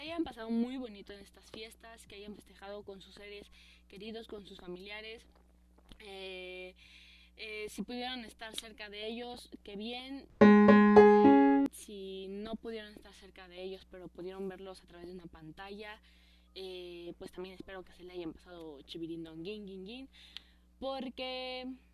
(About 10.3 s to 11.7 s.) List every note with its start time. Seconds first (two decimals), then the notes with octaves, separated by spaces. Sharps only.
10.41 G#3
10.68 G#3
10.96 G#4
11.24 C#4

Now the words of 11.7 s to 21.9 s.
Si no pudieron estar cerca de ellos, pero pudieron verlos a través de una pantalla, eh, pues también espero que se le hayan pasado chivirindonguín, guin, guin, porque